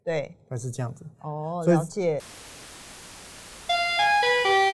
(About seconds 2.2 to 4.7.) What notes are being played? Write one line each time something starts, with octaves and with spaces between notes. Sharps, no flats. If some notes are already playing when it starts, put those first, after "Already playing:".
F5
G#5
B4
G4